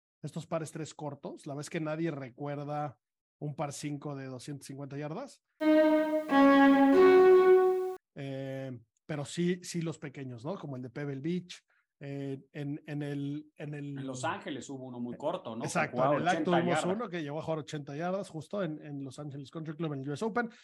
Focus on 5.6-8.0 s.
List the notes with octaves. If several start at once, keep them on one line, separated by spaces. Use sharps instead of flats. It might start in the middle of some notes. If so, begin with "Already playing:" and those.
Already playing: D#4
C#4
F#4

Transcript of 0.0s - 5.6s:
estos pares tres cortos. La vez que nadie recuerda un par 5 de 250 yardas,